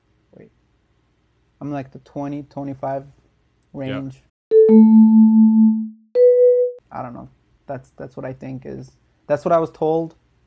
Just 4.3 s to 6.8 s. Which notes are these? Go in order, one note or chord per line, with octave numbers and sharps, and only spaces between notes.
A4
A3
B4